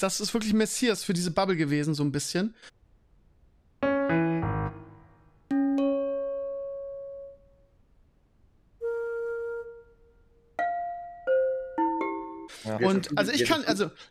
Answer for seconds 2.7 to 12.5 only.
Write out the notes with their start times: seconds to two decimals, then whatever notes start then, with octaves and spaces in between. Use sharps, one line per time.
3.83 C#4
4.09 E3
4.42 G#1
5.51 C#4
5.78 C#5
8.81 A#4
10.59 F5
11.27 C5
11.78 E4
12.01 G4